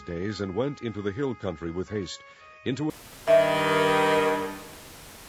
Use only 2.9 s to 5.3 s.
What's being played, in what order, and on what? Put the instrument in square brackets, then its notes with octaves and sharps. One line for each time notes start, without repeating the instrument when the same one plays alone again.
[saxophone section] G2 D#3 [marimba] E5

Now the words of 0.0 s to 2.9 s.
days, and went into the hill country with haste, into